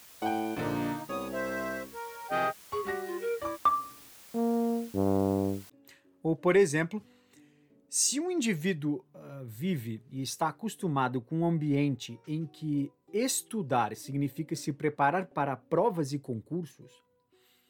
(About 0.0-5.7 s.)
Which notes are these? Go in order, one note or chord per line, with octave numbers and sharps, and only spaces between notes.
A2 F#5 G5
A#1 A#2 D3 A#3 D#4
C2 B3 C#5 D#6
C5 E5
A#4
F2 C3 G#4 D#5 G5
G#4 C#6
G3 F#4 G4 A#6
F4
A#4
E4 D5 D6
D6
A#3
G2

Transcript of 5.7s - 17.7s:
Ou, por exemplo, se um indivíduo uh, vive e está acostumado com um ambiente em que estudar significa se preparar para provas e concursos,